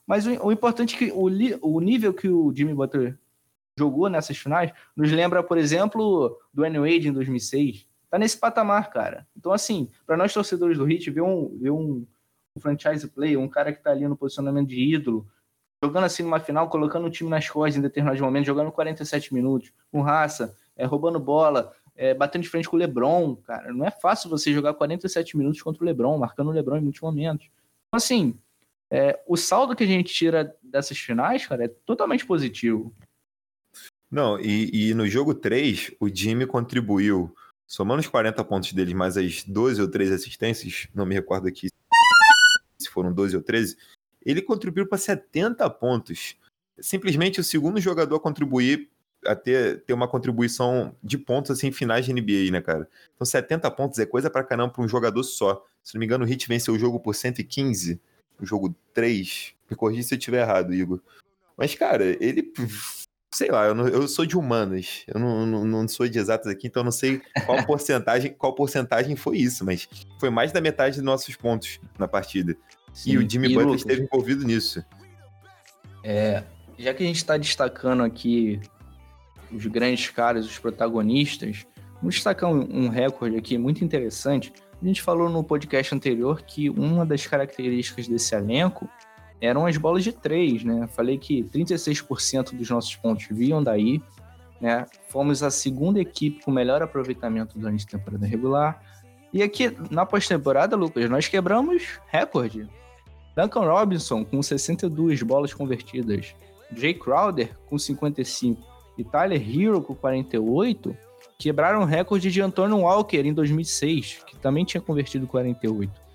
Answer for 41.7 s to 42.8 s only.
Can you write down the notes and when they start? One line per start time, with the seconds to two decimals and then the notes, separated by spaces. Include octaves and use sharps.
41.93 A#5
42.02 B5
42.12 F6
42.21 A5
42.30 F#6